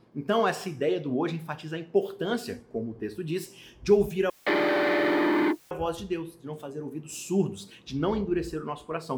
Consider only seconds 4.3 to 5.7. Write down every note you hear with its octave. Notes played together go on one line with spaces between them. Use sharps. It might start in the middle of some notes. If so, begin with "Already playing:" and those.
D4 D#4 F4 G4 G#4 D5